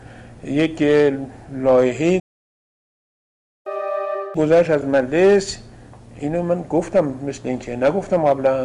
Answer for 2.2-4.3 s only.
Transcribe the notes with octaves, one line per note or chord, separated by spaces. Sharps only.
G4 D5 D#5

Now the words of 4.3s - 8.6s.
گذشت از مجلس. اینو من گفتم مثل اینکه نگفتم قبلا.